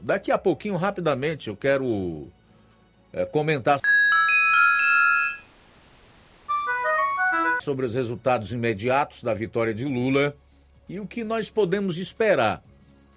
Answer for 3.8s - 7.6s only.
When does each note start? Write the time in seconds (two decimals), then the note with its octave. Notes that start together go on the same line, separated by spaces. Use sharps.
3.84 G#6
4.12 E6
4.29 D#7
4.54 F6
4.79 E7
6.49 D6
6.68 B4
6.85 D#5
6.98 C#6
7.18 F#5
7.32 E4
7.44 B4